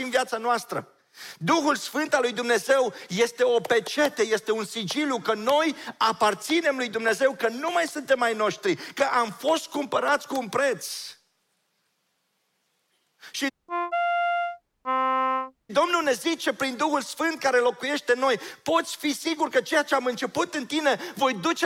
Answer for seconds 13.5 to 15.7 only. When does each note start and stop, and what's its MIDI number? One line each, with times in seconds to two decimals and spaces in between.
13.71 13.85 65
13.93 14.50 77
14.87 15.42 60